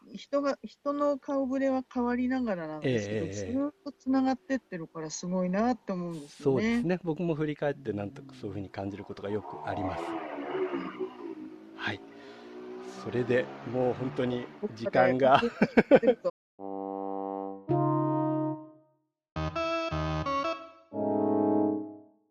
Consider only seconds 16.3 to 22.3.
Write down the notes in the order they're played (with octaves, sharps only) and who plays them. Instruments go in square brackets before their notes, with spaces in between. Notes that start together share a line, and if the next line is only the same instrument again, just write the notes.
[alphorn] G2
[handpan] C#3 F4 [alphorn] D#4
[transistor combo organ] D#2
E4
D#2
C#4
E4
[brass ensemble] G#2 B2 A3 C#4 D#4